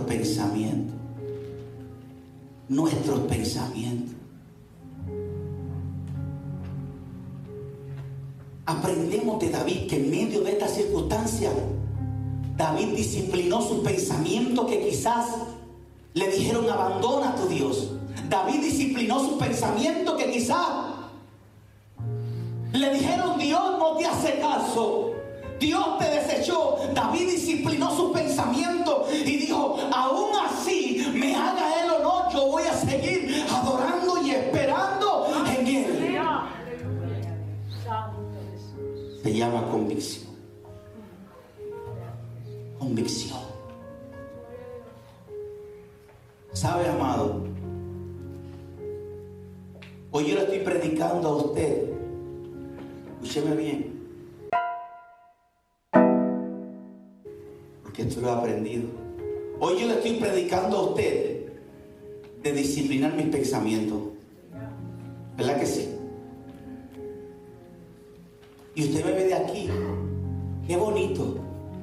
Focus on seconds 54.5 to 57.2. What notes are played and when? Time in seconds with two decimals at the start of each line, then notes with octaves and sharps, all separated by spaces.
54.53 F5 B5
55.93 G3 B3 E4 D#5 E5 A5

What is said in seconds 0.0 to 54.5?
pensamientos. Nuestros pensamientos. Aprendemos de David que en medio de esta circunstancia, David disciplinó su pensamiento que quizás le dijeron abandona a tu Dios. David disciplinó su pensamiento que quizás le dijeron, Dios no te hace caso. Dios te desechó. David disciplinó sus pensamientos y dijo, aún así me haga él o no, yo voy a seguir adorando y esperando en él. Se llama convicción. Convicción. ¿Sabe, amado? Hoy yo le estoy predicando a usted Escúcheme bien,